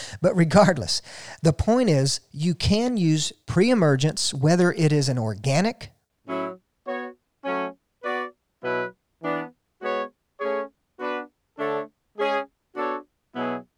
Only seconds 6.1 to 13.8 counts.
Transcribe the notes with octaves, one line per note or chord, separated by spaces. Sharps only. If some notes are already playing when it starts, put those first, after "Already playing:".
A2 F#3 C#4 E4
B3 F#4 C#5
F#3 A3 C#4
B3 F#4 B4 D5
B2 F#3 B3 E4 B4
E3 B3 D4
G#3 B3 F#4 C#5
A3 C#4 G#4 C#5
B3 D4 F#4 B4
D3 A3 D4 A4 C#5
G#3 C#4 G#4
B3 D4 F#4 A4 C#5
B2 F#3 B3 E4 G#4